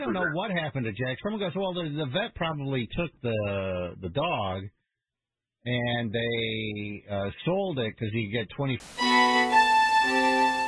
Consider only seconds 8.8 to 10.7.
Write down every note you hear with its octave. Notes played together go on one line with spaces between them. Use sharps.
B3 F#4 A4 B5
A5
C4 G4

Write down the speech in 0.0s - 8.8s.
don't know what happened to Jack. Someone goes, well, the, the vet probably took the the dog and they uh, sold it because he get twenty